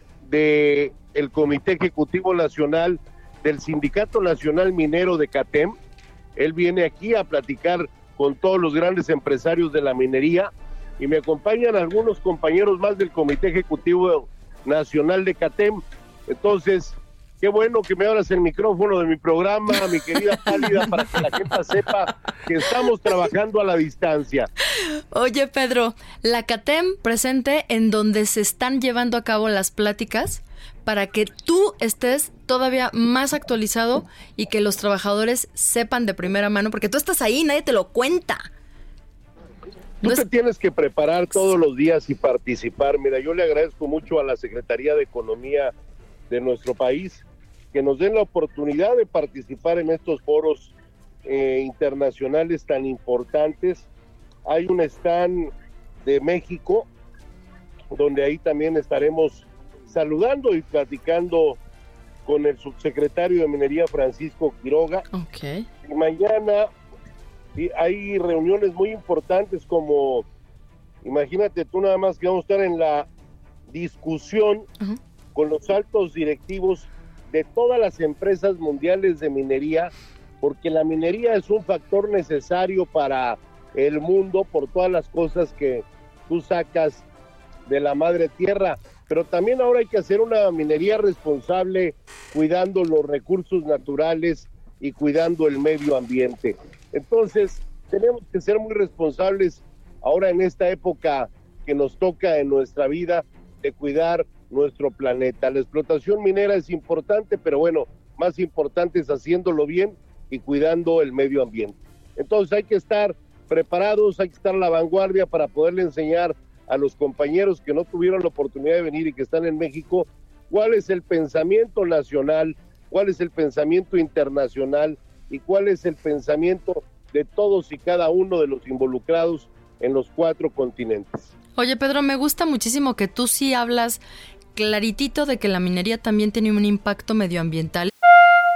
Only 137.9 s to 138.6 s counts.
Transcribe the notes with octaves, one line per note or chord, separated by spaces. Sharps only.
F5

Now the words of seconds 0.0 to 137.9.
del el Comité Ejecutivo Nacional del Sindicato Nacional Minero de CATEM. Él viene aquí a platicar con todos los grandes empresarios de la minería y me acompañan algunos compañeros más del Comité Ejecutivo Nacional de CATEM. Entonces, qué bueno que me abras el micrófono de mi programa, mi querida Pálida, para que la gente sepa que estamos trabajando a la distancia. Oye, Pedro, la CATEM presente en donde se están llevando a cabo las pláticas para que tú estés todavía más actualizado y que los trabajadores sepan de primera mano, porque tú estás ahí, nadie te lo cuenta. Tú No te es- tienes que preparar todos los días y participar. Mira, yo le agradezco mucho a la Secretaría de Economía de nuestro país que nos den la oportunidad de participar en estos foros eh, internacionales tan importantes. Hay un stand de México donde ahí también estaremos saludando y platicando con el subsecretario de Minería Francisco Quiroga. Ok. y mañana hay reuniones muy importantes como, imagínate tú nada más que vamos a estar en la discusión con los altos directivos de todas las empresas mundiales de minería, porque la minería es un factor necesario para el mundo por todas las cosas que tú sacas de la madre tierra, pero también ahora hay que hacer una minería responsable cuidando los recursos naturales y cuidando el medio ambiente. Entonces, tenemos que ser muy responsables ahora en esta época que nos toca en nuestra vida de cuidar nuestro planeta. La explotación minera es importante, pero bueno, más importante es haciéndolo bien y cuidando el medio ambiente. Entonces hay que estar preparados, hay que estar a la vanguardia para poderle enseñar a los compañeros que no tuvieron la oportunidad de venir y que están en México cuál es el pensamiento nacional, cuál es el pensamiento internacional y cuál es el pensamiento de todos y cada uno de los involucrados en los cuatro continentes. Oye, Pedro, me gusta muchísimo que tú sí hablas claritito de que la minería también tiene un impacto medioambiental.